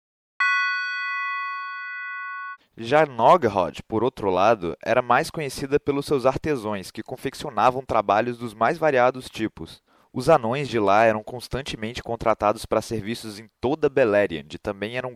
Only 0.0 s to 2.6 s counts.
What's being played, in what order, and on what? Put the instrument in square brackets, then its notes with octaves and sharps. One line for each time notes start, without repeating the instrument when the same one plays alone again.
[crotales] C#6 F#6 B6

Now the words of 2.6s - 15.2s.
Já Noghod, por outro lado, era mais conhecida pelos seus artesãos, que confeccionavam trabalhos dos mais variados tipos. Os anões de lá eram constantemente contratados para serviços em toda Beleriand e também eram